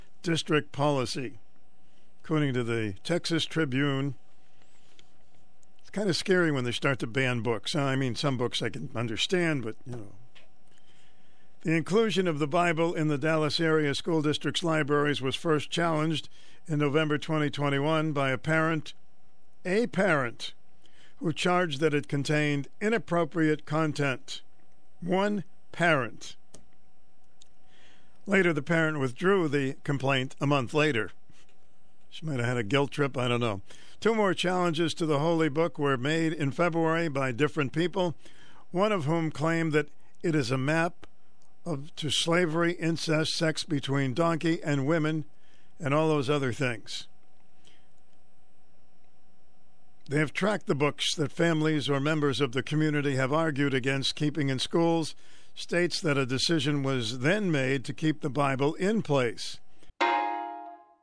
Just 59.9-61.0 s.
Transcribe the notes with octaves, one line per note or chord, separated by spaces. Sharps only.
D#4 F4 G#4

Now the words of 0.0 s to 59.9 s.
district policy. According to the Texas Tribune, it's kind of scary when they start to ban books. I mean, some books I can understand, but, you know. The inclusion of the Bible in the Dallas area school district's libraries was first challenged in November 2021 by a parent, a parent, who charged that it contained inappropriate content. One parent. Later, the parent withdrew the complaint a month later. She might have had a guilt trip, I don't know. Two more challenges to the Holy Book were made in February by different people, one of whom claimed that it is a map of to slavery, incest, sex between donkey and women, and all those other things. They have tracked the books that families or members of the community have argued against keeping in schools, states that a decision was then made to keep the Bible in place.